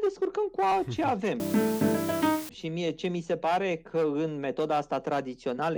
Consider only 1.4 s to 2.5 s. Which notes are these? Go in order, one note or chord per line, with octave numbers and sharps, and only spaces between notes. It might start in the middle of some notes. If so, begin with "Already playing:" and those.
Already playing: G2 E3 G3
A3
G2 E3 G3 A3
E4
E4
D#4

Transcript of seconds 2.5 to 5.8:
și mie ce mi se pare că în metoda asta tradițională